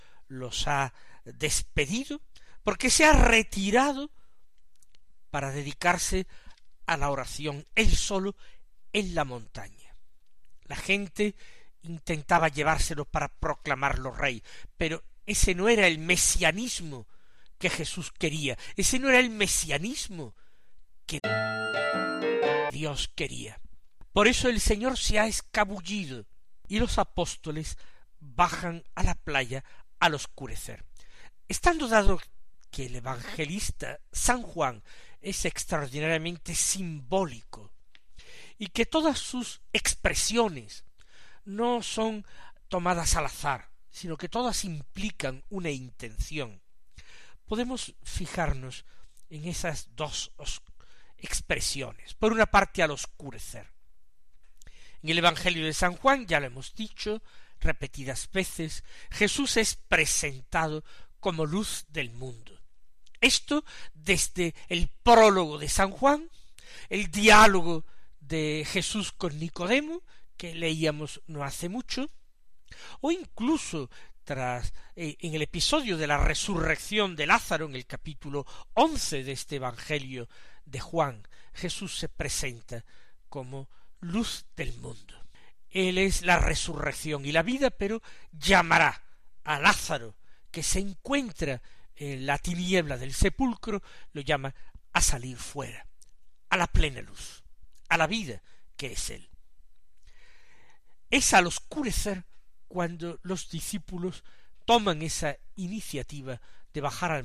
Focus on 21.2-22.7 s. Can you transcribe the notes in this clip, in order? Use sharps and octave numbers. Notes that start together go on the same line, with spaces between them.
A2 A4 E5 F6
A4 D5 E5 G5
F#3 C4 D#4
G3 G#4 A#4
D3 D4 C5 F#5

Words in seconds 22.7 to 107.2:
Dios quería. Por eso el Señor se ha escabullido y los apóstoles bajan a la playa al oscurecer. Estando dado que el evangelista San Juan es extraordinariamente simbólico y que todas sus expresiones no son tomadas al azar, sino que todas implican una intención. Podemos fijarnos en esas dos expresiones. Por una parte, al oscurecer. En el Evangelio de San Juan, ya lo hemos dicho repetidas veces, Jesús es presentado como luz del mundo. Esto desde el prólogo de San Juan, el diálogo de Jesús con Nicodemo, que leíamos no hace mucho, o incluso tras eh, en el episodio de la resurrección de Lázaro en el capítulo once de este Evangelio de Juan, Jesús se presenta como luz del mundo. Él es la resurrección y la vida, pero llamará a Lázaro, que se encuentra en la tiniebla del sepulcro, lo llama a salir fuera, a la plena luz, a la vida que es Él. Es al oscurecer cuando los discípulos toman esa iniciativa de bajar al